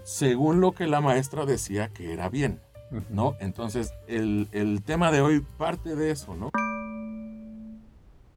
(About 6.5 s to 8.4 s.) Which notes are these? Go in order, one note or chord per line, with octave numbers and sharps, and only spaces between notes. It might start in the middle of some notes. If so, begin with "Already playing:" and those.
A3 D7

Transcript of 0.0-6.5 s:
según lo que la maestra decía que era bien. ¿No? Entonces, el, tema de hoy parte de eso, ¿no?